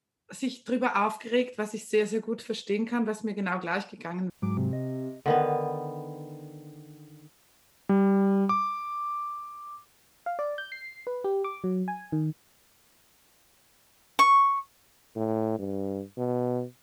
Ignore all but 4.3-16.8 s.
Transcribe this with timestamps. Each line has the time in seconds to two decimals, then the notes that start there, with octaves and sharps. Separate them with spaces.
4.42 G#2 F#3 D6
4.57 C3
4.73 D#5
5.26 D3 D#3 B3
7.89 G3
8.49 D6
10.26 F5
10.39 D5
10.58 G6
10.72 C7
11.07 B4
11.24 G4
11.44 D6
11.64 F#3
11.88 G#5
12.12 D#3
14.19 C#6
15.16 A2
15.59 G2
16.17 B2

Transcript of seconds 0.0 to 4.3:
sich darüber aufgeregt, was ich sehr, sehr gut verstehen kann, was mir genau gleich gegangen